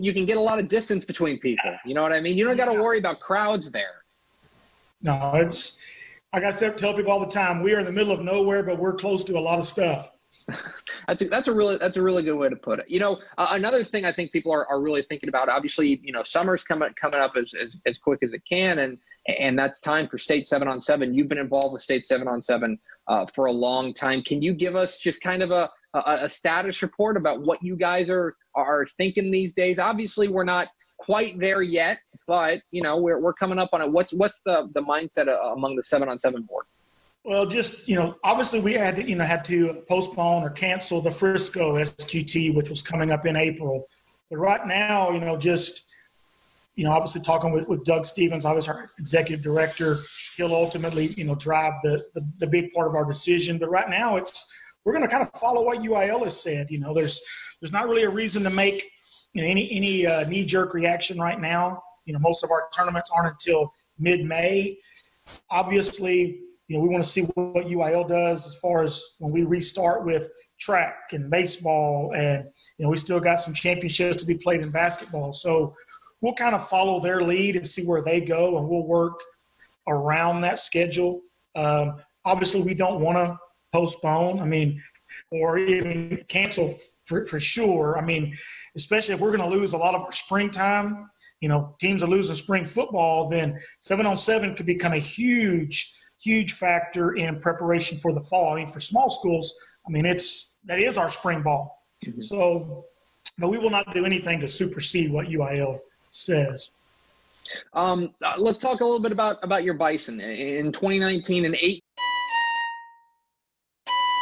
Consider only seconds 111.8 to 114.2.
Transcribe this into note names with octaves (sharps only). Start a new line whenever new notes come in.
B5
A#5
B5